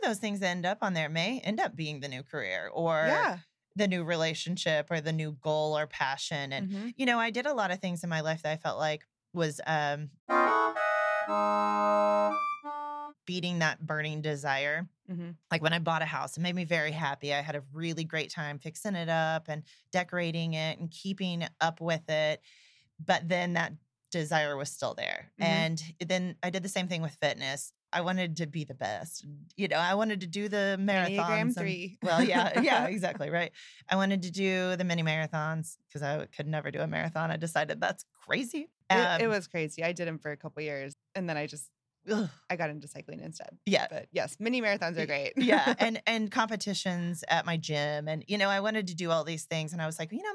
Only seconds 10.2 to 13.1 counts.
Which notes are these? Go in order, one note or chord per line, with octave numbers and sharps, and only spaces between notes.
B3 C#4 F4 D#5 F5 G5
E4 G#4 A4 F#5 C#6
D#5 E5 F#5 G#5
G#3 D#4 E6
D6
D4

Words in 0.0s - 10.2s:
those things that end up on there may end up being the new career or yeah. the new relationship or the new goal or passion. And Mhm. you know, I did a lot of things in my life that I felt like was um